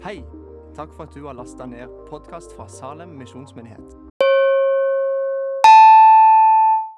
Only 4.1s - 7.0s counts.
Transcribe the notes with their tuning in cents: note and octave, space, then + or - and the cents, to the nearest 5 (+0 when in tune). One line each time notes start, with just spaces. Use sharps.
C#5 -40
A5 +0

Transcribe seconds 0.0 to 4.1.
Hei! Takk for at du har lasta ned podkast fra Salem misjonsmyndighet.